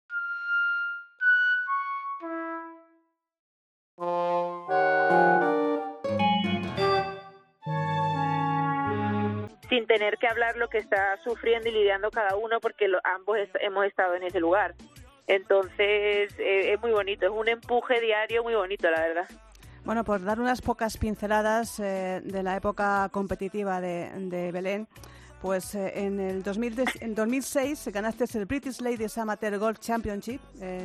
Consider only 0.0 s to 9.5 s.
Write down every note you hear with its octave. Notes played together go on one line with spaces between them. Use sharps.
F6
F#6
C#6
E4
F3 C6
D#3 G4 C#5 F#5
F3 F4 G#5
D4 A#4 D5 G5
G#2 C#5
F#3 G#3 G#5
G2 F4
E2 B2
E3 G4 D5
G1 D#3 C#5 A5
C#4
G#2 G#3